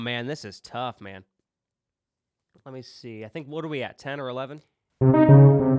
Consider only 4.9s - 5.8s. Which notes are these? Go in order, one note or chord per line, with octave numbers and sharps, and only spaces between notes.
C3
D#4
C#3
C3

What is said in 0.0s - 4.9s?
man, this is tough, man. Let me see. I think what are we at? Ten or eleven?